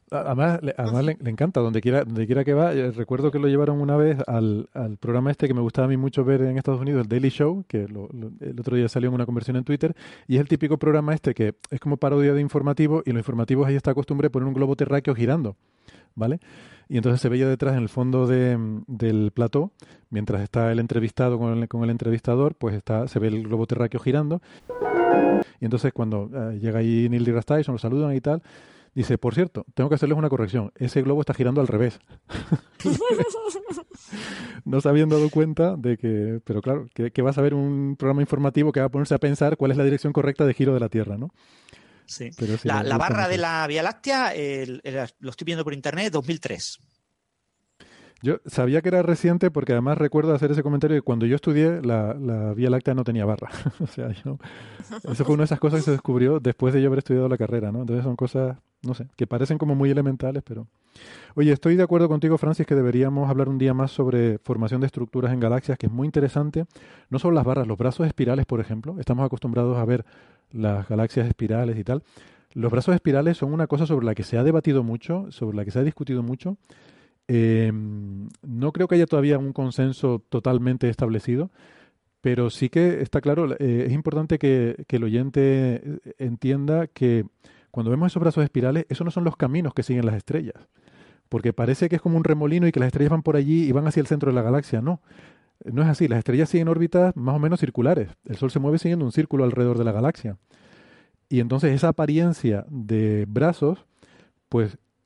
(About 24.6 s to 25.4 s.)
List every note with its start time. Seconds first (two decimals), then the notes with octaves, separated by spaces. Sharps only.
24.70 B4
24.82 G#4 A#4 F#5
24.94 F4 A#4 F5 A#5
25.11 G3 G#3 D4 D#4 C5 G#5
25.23 D4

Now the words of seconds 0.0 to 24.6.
Además, le, además le, encanta, donde quiera, donde quiera que va. Eh, recuerdo que lo llevaron una vez al, al, programa este que me gustaba a mí mucho ver en Estados Unidos, el Daily Show, que el otro día salió en una conversión en Twitter, y es el típico programa este que es como parodia de informativo, y los informativos ahí está costumbre poner un globo terráqueo girando, ¿vale? Y entonces se veía detrás, en el fondo de, del plató, mientras está el entrevistado con el, con el entrevistador, pues está se ve el globo terráqueo girando,